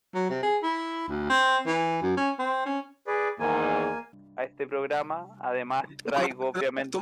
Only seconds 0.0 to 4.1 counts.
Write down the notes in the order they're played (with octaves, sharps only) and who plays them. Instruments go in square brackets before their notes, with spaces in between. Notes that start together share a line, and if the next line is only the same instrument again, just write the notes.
[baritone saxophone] F#3
C3
G#4
E4
D2
C4
E3
F#2
C#4
C4
C#4
[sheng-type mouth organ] G#4 B4 D5
[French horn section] E2 G#2 D#3 [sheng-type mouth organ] A#3 G#5